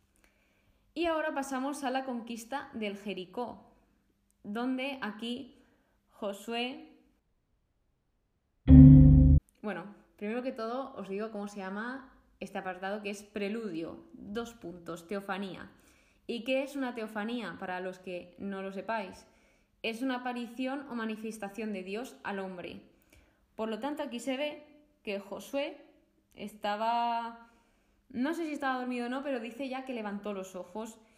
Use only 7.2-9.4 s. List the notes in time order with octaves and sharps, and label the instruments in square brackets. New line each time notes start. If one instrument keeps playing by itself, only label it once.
[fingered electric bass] G1 D2 D3 C4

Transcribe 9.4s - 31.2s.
bueno, primero que todo os digo cómo se llama este apartado que es preludio, dos puntos, teofanía. ¿Y qué es una teofanía para los que no lo sepáis? Es una aparición o manifestación de Dios al hombre. Por lo tanto, aquí se ve que Josué estaba, no sé si estaba dormido o no, pero dice ya que levantó los ojos